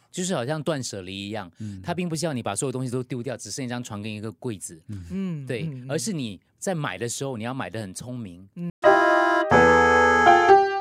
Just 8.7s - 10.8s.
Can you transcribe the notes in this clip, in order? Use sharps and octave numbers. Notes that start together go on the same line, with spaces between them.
E4 F4 G4 D#5
E2 B3 G#4 A4
F4 G5
G4